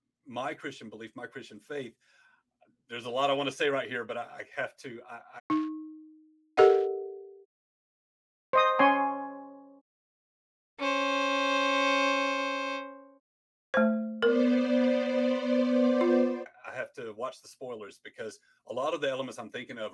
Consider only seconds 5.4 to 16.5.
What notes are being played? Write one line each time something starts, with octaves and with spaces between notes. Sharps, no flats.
D#4
G4 A4 A#4 D#5 F#5
C5 D#5 D#6
C#4 C#5 G#5 C6
C#4 C5
A3 C5
B3 A#4 C5 D5
F4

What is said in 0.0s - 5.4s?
my Christian belief, my Christian faith. There's a lot I want to say right here, but I, I have to I,